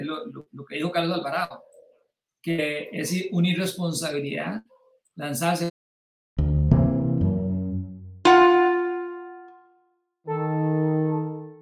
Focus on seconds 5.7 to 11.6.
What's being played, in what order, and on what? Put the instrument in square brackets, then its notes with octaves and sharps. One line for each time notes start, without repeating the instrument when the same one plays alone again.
[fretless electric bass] D2
C3 E3 A#3 C4
F#2
[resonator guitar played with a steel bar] F4 F#5
[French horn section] D#3 [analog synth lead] A4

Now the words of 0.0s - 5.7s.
es lo, lo, que dijo Carlos Alvarado, que es una irresponsabilidad lanzarse